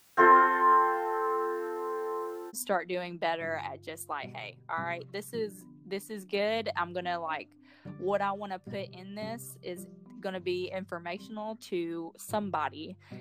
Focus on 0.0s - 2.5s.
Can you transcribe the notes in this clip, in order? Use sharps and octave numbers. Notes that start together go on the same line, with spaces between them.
C4 F4 A4 C5